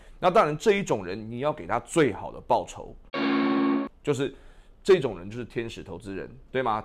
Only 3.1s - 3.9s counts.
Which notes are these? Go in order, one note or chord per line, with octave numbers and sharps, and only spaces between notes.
A3 C#4 F4 A#4 C#5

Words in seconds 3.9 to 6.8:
就是这种人就是天使投资人，对吗？